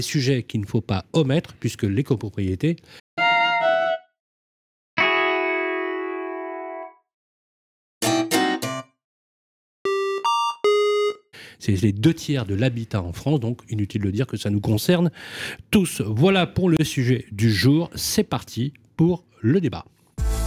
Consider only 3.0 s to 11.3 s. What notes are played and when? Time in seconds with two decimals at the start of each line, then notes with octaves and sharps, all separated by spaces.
3.18 F5 A#5
3.61 E5 F#5
4.98 E4 F#4 G#4
8.02 G#2 B2 E4 D5 D#5 G5
8.31 F#3 G3 A#3 C4 D#4 F#4
8.62 C3 D5
9.85 G4
10.25 A#5 D6
10.64 G#4